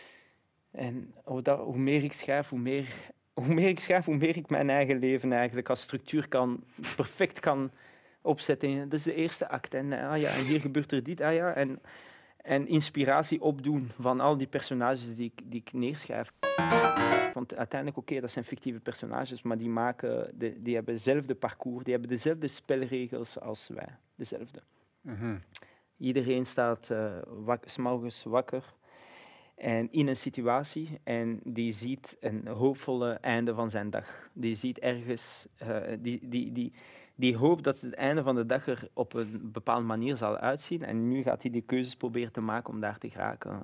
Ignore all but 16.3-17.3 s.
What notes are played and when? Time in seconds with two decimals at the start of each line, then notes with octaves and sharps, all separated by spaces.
16.43 C#5
16.58 E2
16.70 A1 F3 A#3 F4 A#4
16.84 G5 E6
16.96 G2 A#2
17.11 E4 F#4 F5 F#5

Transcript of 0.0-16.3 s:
En hoe, hoe meer ik schrijf, hoe meer, hoe meer ik schrijf, hoe meer ik mijn eigen leven eigenlijk als structuur kan, perfect kan opzetten. Dat is de eerste act. En, ah ja, en hier gebeurt er dit. Ah ja, en, en inspiratie opdoen van al die personages die ik, die ik neerschrijf.